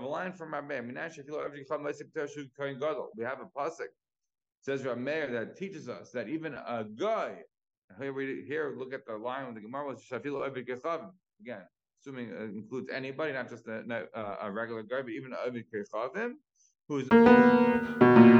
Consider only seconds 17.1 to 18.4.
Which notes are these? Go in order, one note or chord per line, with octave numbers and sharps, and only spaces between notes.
A#3
B3
B2
A#2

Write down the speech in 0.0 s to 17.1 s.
line from Rabbi. We have a pasuk. Says Rameir that teaches us that even a guy. Here we here look at the line with the Gemara was Shafilu Again, assuming it includes anybody, not just a, a, uh, a regular guy, but even Ovid Kechavim, who's